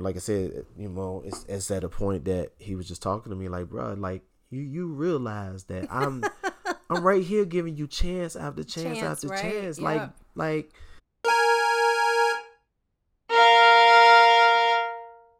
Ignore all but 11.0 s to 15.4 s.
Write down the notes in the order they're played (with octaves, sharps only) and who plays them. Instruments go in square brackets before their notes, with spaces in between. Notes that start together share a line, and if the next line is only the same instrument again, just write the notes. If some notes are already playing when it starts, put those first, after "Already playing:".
[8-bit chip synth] A#4 G#5
[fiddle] A#4 F5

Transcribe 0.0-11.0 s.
like I said, you know, it's, it's at a point that he was just talking to me like, bro, like you you realize that I'm I'm right here giving you chance after chance, Chance, after right? chance, Yeah. like like